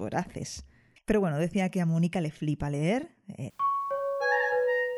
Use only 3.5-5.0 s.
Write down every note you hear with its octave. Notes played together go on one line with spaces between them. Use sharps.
C#6
C#5
B4 G#5
A#5
G#5
B4
A#5